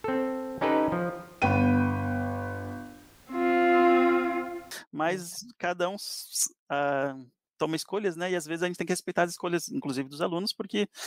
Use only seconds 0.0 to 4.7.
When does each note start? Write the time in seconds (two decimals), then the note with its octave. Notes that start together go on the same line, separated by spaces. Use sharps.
0.04 C4 A4
0.61 C#4 D#4 G4 A4 B4
0.92 F3
1.42 G1 B3 G5 D#7
3.32 C4 F4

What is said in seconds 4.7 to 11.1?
Mas Exato. cada um uh, toma escolhas, né? E às vezes a gente tem que respeitar as escolhas, inclusive dos alunos, porque